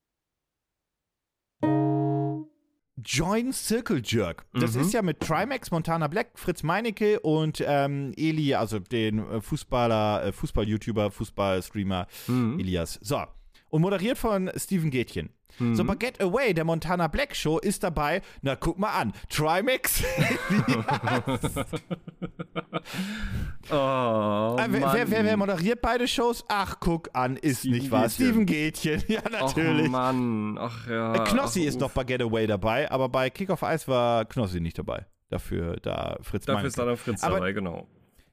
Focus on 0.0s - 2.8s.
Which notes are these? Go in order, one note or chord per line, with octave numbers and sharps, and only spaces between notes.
C#3 D#4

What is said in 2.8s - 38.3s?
Join Circle Jerk. Das Mhm. ist ja mit Trimax, Montana Black, Fritz Meinecke und ähm, Eli, also den äh, Fußballer, äh, Fußball-YouTuber, Fußball-Streamer Mhm. Elias. So. Und moderiert von Steven Gätchen. Mhm. So, bei Get Away, der Montana Black Show, ist dabei, na guck mal an, Trimax, Oh, Äh, wer, wer, wer, wer moderiert beide Shows? Ach, guck an, ist Steven nicht wahr. Steven Gätchen, ja, natürlich. Oh Mann, ach ja. Äh, Knossi ach, ist noch bei Getaway dabei, aber bei Kick of Ice war Knossi nicht dabei. Dafür da Fritz Dafür Meinecke. ist da der Fritz Aber- dabei, genau.